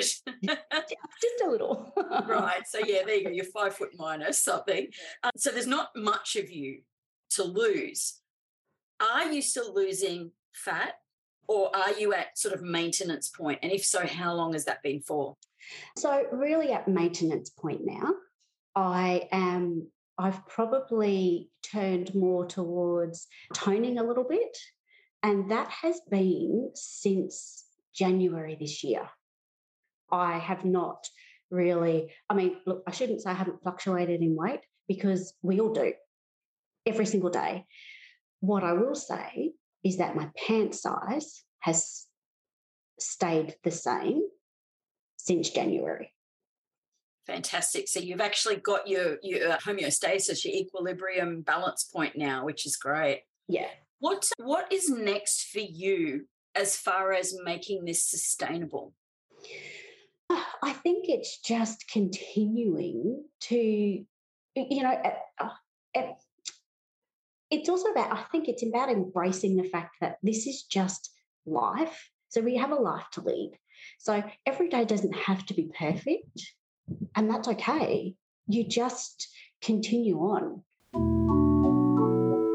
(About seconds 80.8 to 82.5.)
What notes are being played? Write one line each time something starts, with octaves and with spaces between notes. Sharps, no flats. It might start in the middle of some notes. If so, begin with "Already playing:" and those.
E2 B2 A3 E4
D4 F#4
B2 F#3 B3
E4 A4